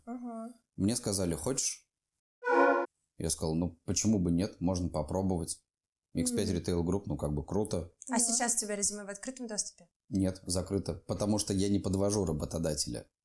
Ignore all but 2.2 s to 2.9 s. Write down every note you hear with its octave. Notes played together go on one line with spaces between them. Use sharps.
C#4 F4 A#4 B4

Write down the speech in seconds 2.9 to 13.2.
Я сказал, ну почему бы нет, можно попробовать. X5 mm. Retail Group, ну как бы круто. А да. сейчас у тебя резюме в открытом доступе? Нет, закрыто. Потому что я не подвожу работодателя.